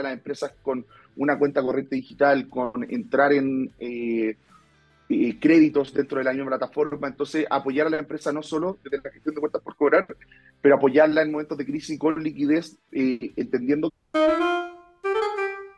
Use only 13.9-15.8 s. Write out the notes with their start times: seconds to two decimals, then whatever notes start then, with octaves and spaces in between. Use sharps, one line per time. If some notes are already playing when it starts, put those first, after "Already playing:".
14.14 D#4
14.27 E4
14.40 F4
15.04 G4
15.14 A4
15.21 G#4
15.37 G4